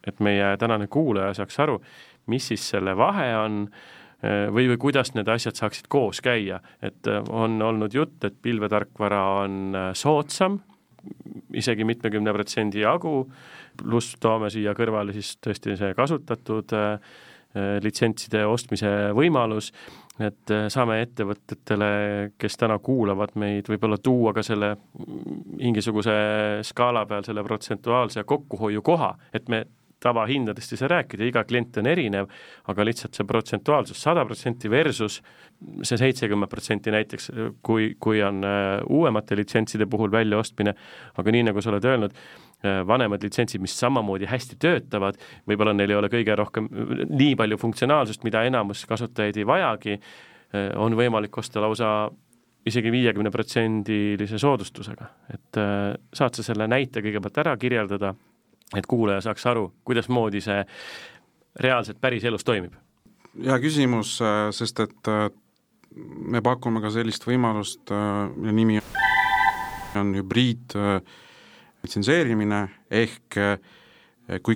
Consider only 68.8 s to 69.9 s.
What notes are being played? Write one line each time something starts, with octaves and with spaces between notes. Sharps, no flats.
G5 A5 B5